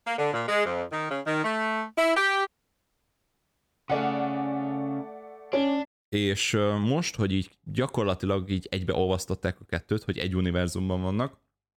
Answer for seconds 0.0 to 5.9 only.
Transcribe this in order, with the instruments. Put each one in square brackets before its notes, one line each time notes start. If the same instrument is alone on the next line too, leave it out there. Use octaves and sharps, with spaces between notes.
[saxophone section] A#3
D3
A#2
G#3
F2
D#3
C#3
D#3
A3
E4
G4
[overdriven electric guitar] C#3 [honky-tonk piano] A3 D5 F#5
[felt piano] C#4 [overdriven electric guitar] D4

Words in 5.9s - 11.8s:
és most, hogy így gyakorlatilag így egybeolvasztották a kettőt, hogy egy univerzumban vannak,